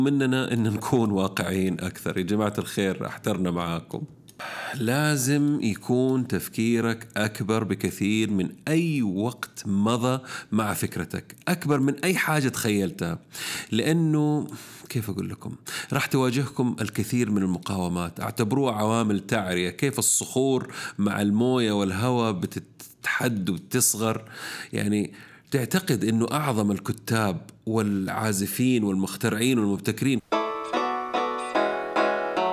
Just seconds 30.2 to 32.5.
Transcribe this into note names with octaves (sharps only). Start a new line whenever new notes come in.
A3 E4 A4 D5
B3 F#4 A4 D5
B3 F#4 A4 D5
E3 G#3 C#4 F#4
E3 G#3 C#4 F#4
F#3 A3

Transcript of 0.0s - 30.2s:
مننا إن نكون واقعيين أكثر. يا جماعة الخير أحترنا معاكم. لازم يكون تفكيرك أكبر بكثير من أي وقت مضى مع فكرتك. أكبر من أي حاجة تخيلتها. لأنه كيف أقول لكم؟ راح تواجهكم الكثير من المقاومات. أعتبروها عوامل تعرية. كيف الصخور مع الموية والهواء بتتحد وتصغر يعني تعتقد إنه أعظم الكتاب والعازفين والمخترعين والمبتكرين